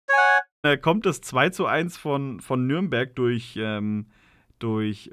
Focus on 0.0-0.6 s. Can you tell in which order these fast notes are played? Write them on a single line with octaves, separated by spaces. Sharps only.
C#5 G#5 F#5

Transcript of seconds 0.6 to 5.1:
äh, kommt das 2 zu 1 von, von Nürnberg durch, ähm, durch